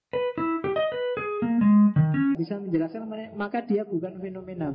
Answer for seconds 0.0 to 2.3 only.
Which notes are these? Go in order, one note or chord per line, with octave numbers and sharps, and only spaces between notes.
B4
E4
G4
D#5
B4
G#4
A#3
G#3
D#3
C#4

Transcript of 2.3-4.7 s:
bisa menjelaskan Maka dia bukan fenomena